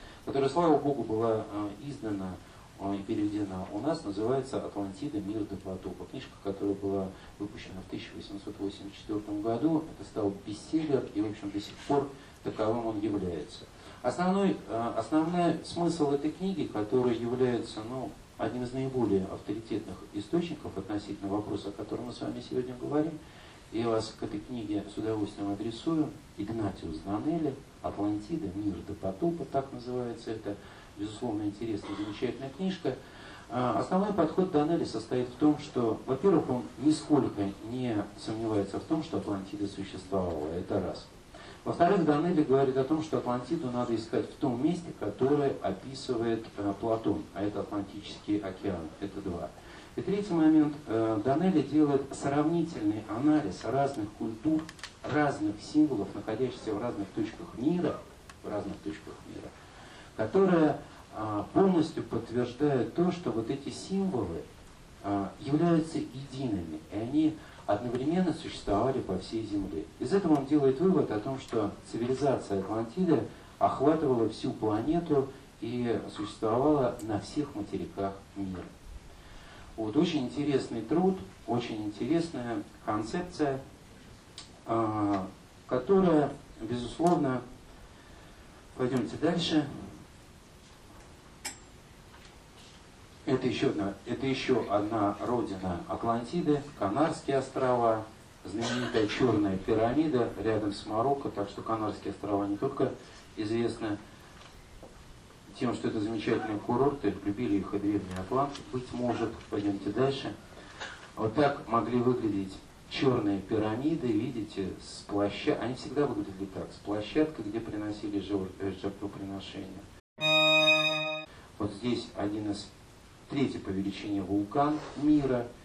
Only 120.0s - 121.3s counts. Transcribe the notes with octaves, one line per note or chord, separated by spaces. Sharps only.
D#3 D#6